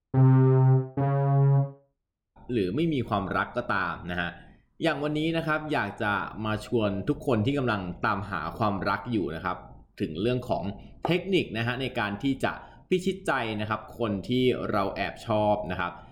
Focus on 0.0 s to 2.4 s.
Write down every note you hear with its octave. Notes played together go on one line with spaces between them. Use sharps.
C3
C#3